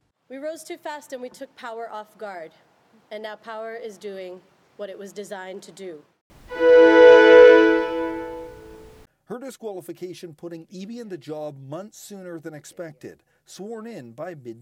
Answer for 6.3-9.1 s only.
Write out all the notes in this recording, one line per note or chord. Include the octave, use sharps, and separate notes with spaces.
E4 A4 B4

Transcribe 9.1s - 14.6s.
Her disqualification putting Eby in the job months sooner than expected, sworn in by mid